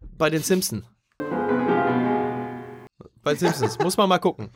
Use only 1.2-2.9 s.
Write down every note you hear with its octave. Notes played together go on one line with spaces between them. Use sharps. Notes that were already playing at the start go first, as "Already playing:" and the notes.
Already playing: D3 C5
F3 G#3 B4
C3 B4
G#4
F3 G#3 G4
F4
B2
G#3